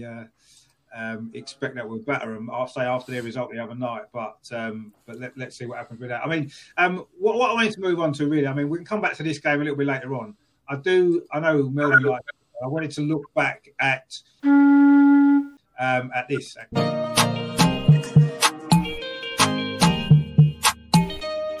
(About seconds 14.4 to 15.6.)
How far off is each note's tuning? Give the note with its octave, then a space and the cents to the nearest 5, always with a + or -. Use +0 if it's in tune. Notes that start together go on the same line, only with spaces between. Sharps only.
C#4 +30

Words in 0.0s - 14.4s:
uh, um, expect that we'll batter them. I'll say after their result the other night, but um, but let, us see what happens with that. I mean, um, what, what I wanted to move on to really, I mean, we can come back to this game a little bit later on. I do, I know Melvyn like. I wanted to look back at